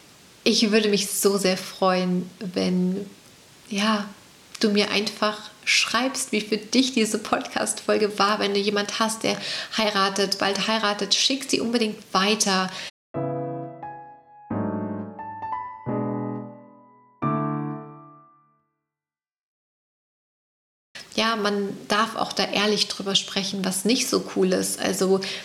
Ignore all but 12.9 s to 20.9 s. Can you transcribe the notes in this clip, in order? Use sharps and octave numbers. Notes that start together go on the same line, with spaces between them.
C#3 E3 B3 E4 E5
G#5
G#2 F#3 A3 D4
A5
A5
B5
B2 G#3 D4
D3 A3 E4 D6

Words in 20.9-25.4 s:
Ja, man darf auch da ehrlich drüber sprechen, was nicht so cool ist. Also